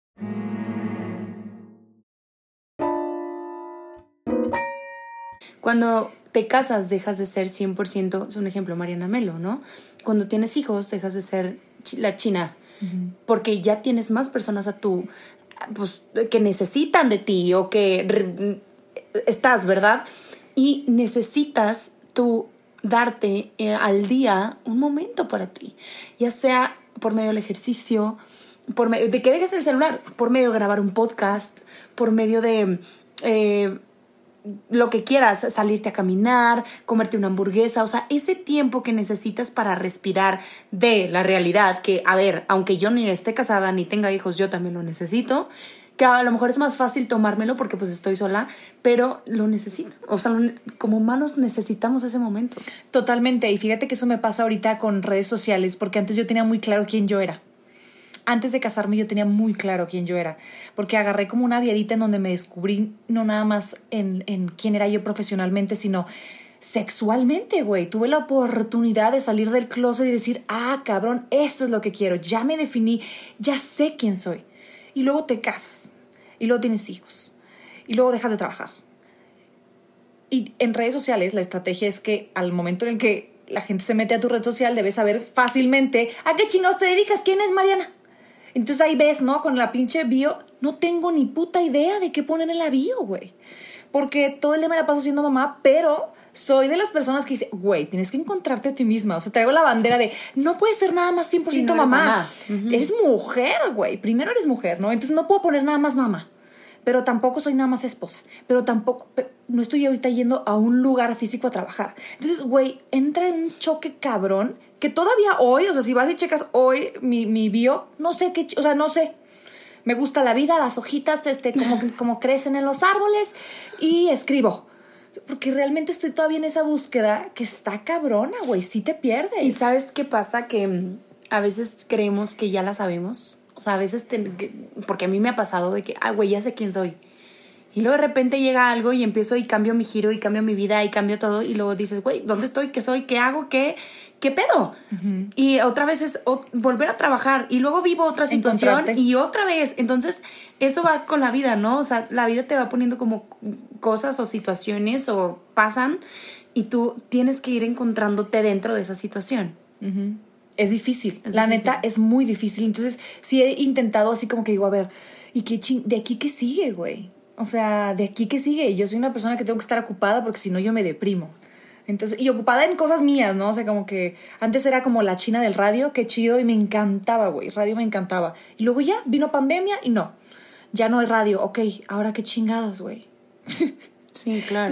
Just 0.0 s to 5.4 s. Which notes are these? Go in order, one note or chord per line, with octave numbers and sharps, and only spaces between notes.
A2 F#3 G#3 A#3
D4 F4 D#5 A5 B5
A#3 B3 D#4 F4 B4 C5
C#5 A#5 A#6 D7